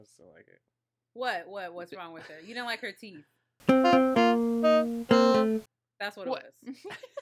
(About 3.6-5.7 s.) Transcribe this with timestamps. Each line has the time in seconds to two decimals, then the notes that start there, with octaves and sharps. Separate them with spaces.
3.69 C4
3.84 F4
3.93 C4
4.16 A#3 F4
4.64 D#4
5.11 A#3 C4
5.34 A3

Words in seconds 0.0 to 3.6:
I still like it. What? What? What's wrong with her? You didn't like her teeth.